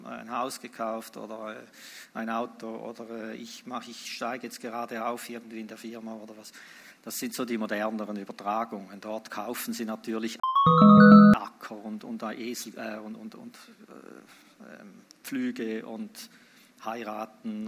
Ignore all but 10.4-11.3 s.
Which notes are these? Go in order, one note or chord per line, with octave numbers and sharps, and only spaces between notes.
C6
C#6
E3 D#6
G#3 E6
D#6
E3 F#6
G#3 E6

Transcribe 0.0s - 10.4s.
ein Haus gekauft oder äh, ein Auto oder äh, ich, mach, ich steige jetzt gerade auf irgendwie in der Firma oder was. Das sind so die moderneren Übertragungen. Dort kaufen sie natürlich